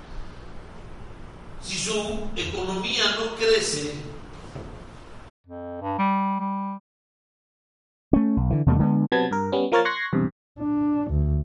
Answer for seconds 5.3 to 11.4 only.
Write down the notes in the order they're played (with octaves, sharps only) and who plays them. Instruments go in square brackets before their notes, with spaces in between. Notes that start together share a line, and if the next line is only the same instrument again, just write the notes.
[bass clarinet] F2
G2
G3
G3
[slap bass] A3 C#4
B1
D3 E3
D#2 B2 G3 A3
D3 G#3 A#3 B3
[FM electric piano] C3 F#3 B3 A5 G#6
G2 A#4
G3 B3 C#4
F3 A#3 A#4 C#5 F6 A6
C6 C#6 F#6 G#6 A#6 C7
B1 E2 G2 C3
[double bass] D4
D2